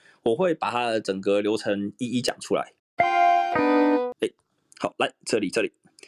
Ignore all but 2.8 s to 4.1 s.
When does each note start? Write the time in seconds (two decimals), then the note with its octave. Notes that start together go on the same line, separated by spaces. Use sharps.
3.00 F4 F5 G5 C6
3.55 B3 D4 D#4 B4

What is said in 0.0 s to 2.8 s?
我会把它的整个流程一一讲出来。